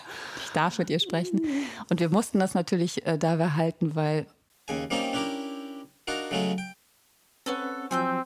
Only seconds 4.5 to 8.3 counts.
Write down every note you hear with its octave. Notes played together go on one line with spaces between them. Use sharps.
D#2 C#3 G#5
G3 A#3 C4 C#4 D#4 F4
C#4 D4 E4 G4 A#4
D4 D#4 F4 F#4 A#4
C#3 F#3 G#3 A3 C#4 F4
G5
C4 C#4 A4 B4 C#5 F#5
F3 F#3 C4 G#5 E6 G6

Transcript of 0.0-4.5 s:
Ich darf mit ihr sprechen. Und wir mussten das natürlich äh, dabei halten, weil